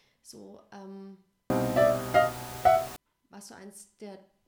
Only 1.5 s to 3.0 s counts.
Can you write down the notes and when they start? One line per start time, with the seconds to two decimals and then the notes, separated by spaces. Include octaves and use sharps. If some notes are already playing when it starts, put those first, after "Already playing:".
Already playing: C2 B2 G3 C4 D#4
1.76 D5 E5
2.14 D#5 F5
2.65 E5 F#5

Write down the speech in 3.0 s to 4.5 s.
was so eins der